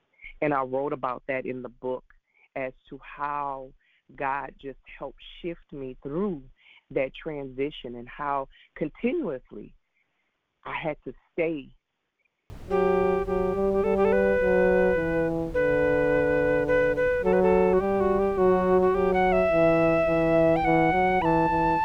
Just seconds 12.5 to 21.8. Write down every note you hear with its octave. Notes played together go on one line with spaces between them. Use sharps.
F#3 G4
F#3 G4
G3
G4
G3 A4
G4
A4
B4
F#3
E3
D3 B4
B4
B4
F#3 A4
B4
A4
F#4
G3 G4
F#4
G4
F#3 F#4
F#4
F#3 G4
F#5
E5
E3
E3
G5
E3 F#5
F#3
E3 A5 B5
E3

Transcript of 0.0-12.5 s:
And I wrote about that in the book as to how God just helped shift me through that transition and how continuously I had to stay